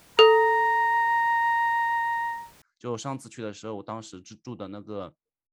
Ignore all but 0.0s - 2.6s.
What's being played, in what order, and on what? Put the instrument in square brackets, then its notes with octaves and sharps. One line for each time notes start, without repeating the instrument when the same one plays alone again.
[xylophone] A4 [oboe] A#5